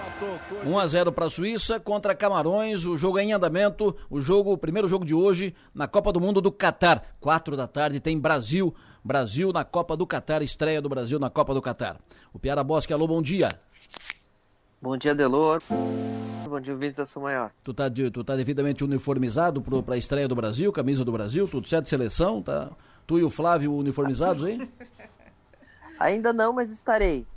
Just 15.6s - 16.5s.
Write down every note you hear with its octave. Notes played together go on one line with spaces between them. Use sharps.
A2 A3 C4 F4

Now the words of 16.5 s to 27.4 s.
Bom dia, ouvintes da São Maior. Tu tá, de, tu tá devidamente uniformizado para a estreia do Brasil, camisa do Brasil, tudo certo, seleção, tá? Tu e o Flávio uniformizados aí? Ainda não, mas estarei.